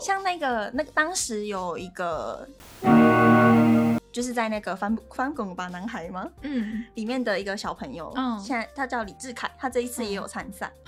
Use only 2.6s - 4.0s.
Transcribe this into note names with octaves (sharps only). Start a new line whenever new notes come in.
A#2 D#3 F#4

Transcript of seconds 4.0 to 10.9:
就是在那个翻翻滚吧男孩吗？嗯，里面的一个小朋友，嗯，现在他叫李志凯，他这一次也有参赛，